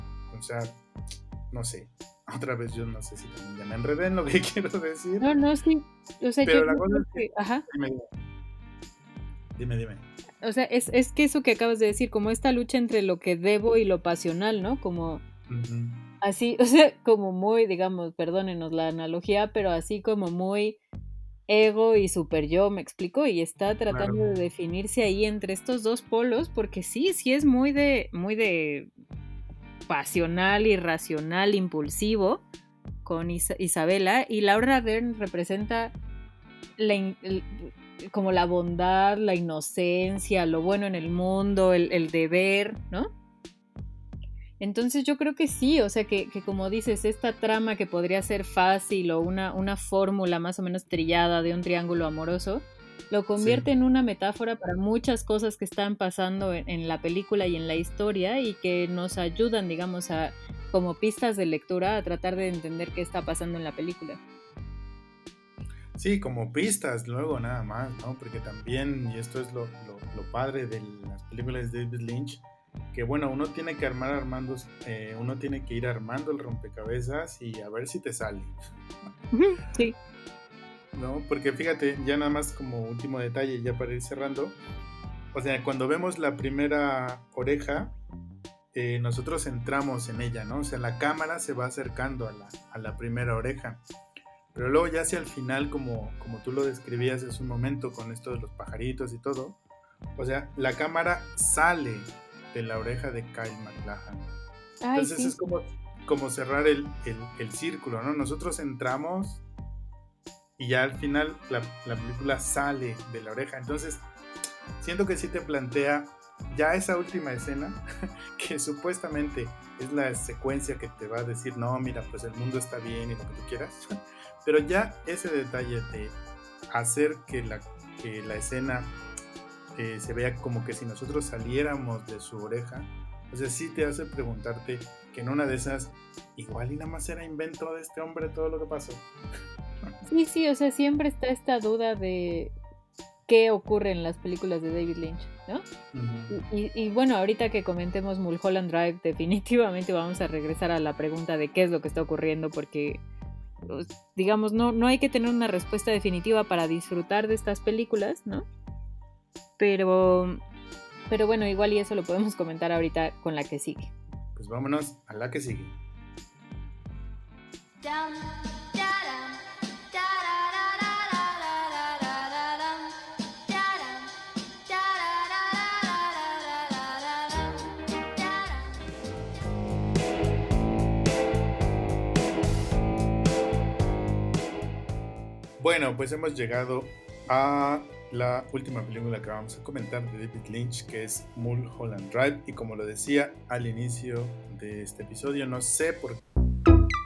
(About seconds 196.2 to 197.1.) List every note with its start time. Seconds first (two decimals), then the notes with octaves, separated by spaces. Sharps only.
196.37 B1
196.66 A#1 F2 E4 D#6
196.90 D6 B6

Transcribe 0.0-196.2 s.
O sea, no sé. Otra vez yo no sé si también ya me enredé en lo que quiero decir. No, no, sí. O sea, Pero la cosa es que... Ajá. Dime, dime. O sea, es, es que eso que acabas de decir, como esta lucha entre lo que debo y lo pasional, ¿no? Como Así, o sea, como muy, digamos, perdónenos la analogía, pero así como muy ego y super yo, me explico, y está tratando de definirse ahí entre estos dos polos, porque sí, sí es muy de, muy de pasional, irracional, impulsivo con Isabela, y Laura Dern representa la, como la bondad, la inocencia, lo bueno en el mundo, el, el deber, ¿no? Entonces yo creo que sí, o sea que, como dices, esta trama que podría ser fácil o una, una fórmula más o menos trillada de un triángulo amoroso, lo convierte en una metáfora para muchas cosas que están pasando en, la película y en la historia y que nos ayudan, digamos, a como pistas de lectura a tratar de entender qué está pasando en la película. Sí, como pistas, luego nada más, ¿no? Porque también, y esto es lo, lo padre de las películas de David Lynch, que bueno, uno tiene que armar armando, eh, uno tiene que ir armando el rompecabezas y a ver si te sale. Sí. ¿No? Porque fíjate, ya nada más como último detalle, ya para ir cerrando, o sea, cuando vemos la primera oreja, eh, nosotros entramos en ella, ¿no? O sea, la cámara se va acercando a la, a la primera oreja. Pero luego ya hacia el final, como, como tú lo describías hace un momento con esto de los pajaritos y todo, o sea, la cámara sale de la oreja de Kyle McLachlan. Entonces es como, como cerrar el, círculo, ¿no? Nosotros entramos y ya al final la, película sale de la oreja. Entonces, siento que sí te plantea ya esa última escena, que supuestamente es la secuencia que te va a decir, no, mira, pues el mundo está bien y lo que tú quieras. Pero ya ese detalle de hacer que la, que la escena se vea como que si nosotros saliéramos de su oreja, o sea, sí te hace preguntarte que en una de esas, igual y nada más era invento de este hombre todo lo que pasó. Sí, sí, o sea, siempre está esta duda de qué ocurre en las películas de David Lynch, ¿no? y, y, bueno, ahorita que comentemos Mulholland Drive, definitivamente vamos a regresar a la pregunta de qué es lo que está ocurriendo, porque digamos, no, no hay que tener una respuesta definitiva para disfrutar de estas películas, ¿no? Pero, pero bueno, igual y eso lo podemos comentar ahorita con la que sigue. Pues vámonos a la que sigue. Bueno, pues hemos llegado a la última película que vamos a comentar de David Lynch, que es Mulholland Drive. Y como lo decía al inicio de este episodio, no sé por